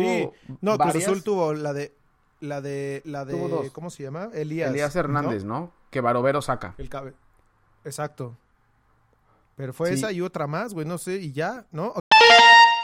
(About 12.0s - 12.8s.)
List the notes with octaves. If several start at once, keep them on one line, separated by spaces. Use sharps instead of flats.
A5
A#4
F5
A#5